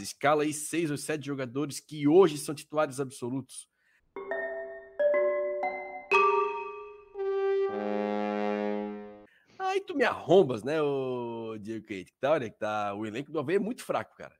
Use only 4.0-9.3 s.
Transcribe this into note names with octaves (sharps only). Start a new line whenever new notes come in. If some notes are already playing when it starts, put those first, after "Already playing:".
G4
E5
D5
F#4
F#5
G4 G#4 A#5 D6
G4
G#2